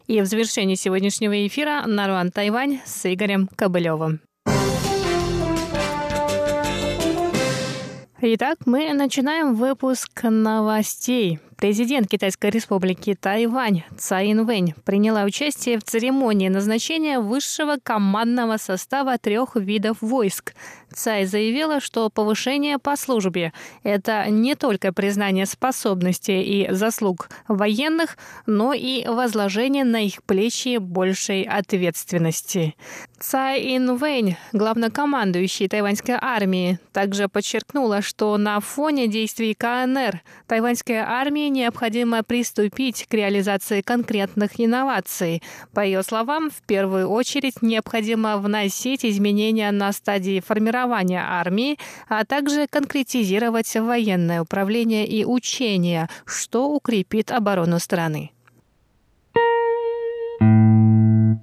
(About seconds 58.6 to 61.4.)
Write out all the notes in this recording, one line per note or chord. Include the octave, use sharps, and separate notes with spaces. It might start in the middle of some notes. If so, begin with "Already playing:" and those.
A#4
A2